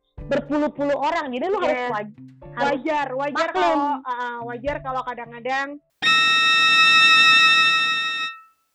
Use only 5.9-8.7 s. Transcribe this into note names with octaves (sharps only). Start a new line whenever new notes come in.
E6 A#6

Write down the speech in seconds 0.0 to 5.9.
berpuluh-puluh orang jadi lu yeah. harus wajar wajar kalau uh, wajar kalau kadang-kadang